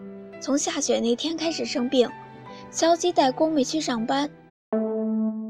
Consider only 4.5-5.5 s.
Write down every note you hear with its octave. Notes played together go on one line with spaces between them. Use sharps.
A3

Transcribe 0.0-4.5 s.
从下雪那天开始生病，消极怠工妹去上班，